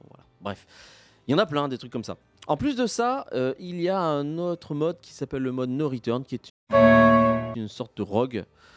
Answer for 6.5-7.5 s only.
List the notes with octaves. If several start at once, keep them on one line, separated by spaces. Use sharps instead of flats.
D#2 A#2 A3 C#5